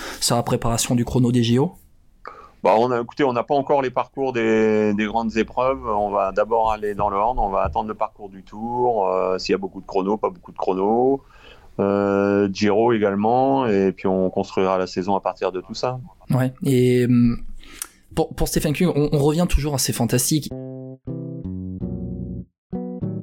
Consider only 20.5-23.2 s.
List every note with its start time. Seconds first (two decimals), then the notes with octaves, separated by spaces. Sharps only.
20.51 C3
21.07 C3 E3
21.44 F#2
21.81 B1 F2 A#2 F#3
22.73 F#3 B3
23.02 A2 D#3 F#3 G3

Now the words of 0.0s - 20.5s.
sur la préparation du chrono des JO. Bah, on a, écoutez, on n'a pas encore les parcours des, des, grandes épreuves. On va d'abord aller dans le on va attendre le parcours du Tour, euh, s'il y a beaucoup de chrono, pas beaucoup de chrono. Euh, Giro également, et puis on construira la saison à partir de tout ça. Ouais, et hum, pour, pour Stephen King, on, revient toujours à ses fantastiques.